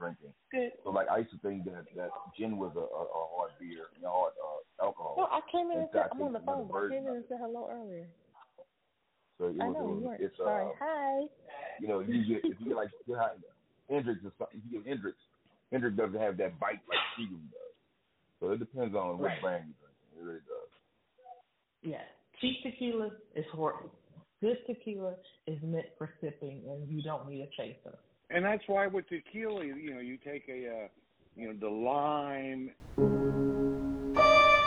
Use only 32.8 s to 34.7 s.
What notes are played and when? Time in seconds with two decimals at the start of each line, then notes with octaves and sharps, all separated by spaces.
32.98 C#3 G#3
34.16 D5 D#5 D6